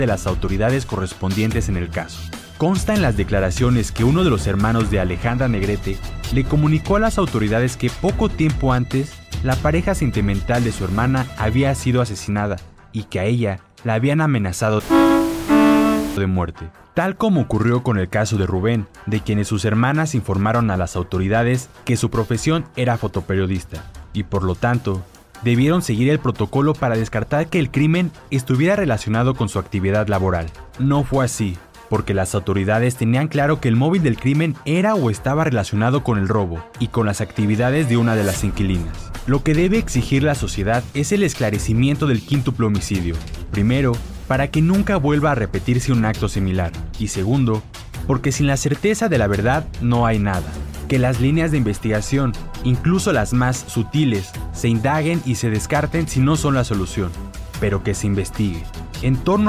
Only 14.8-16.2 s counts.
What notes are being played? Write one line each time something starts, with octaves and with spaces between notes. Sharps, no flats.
C#4 E4
A3 D4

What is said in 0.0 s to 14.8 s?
de las autoridades correspondientes en el caso. Consta en las declaraciones que uno de los hermanos de Alejandra Negrete le comunicó a las autoridades que poco tiempo antes la pareja sentimental de su hermana había sido asesinada y que a ella la habían amenazado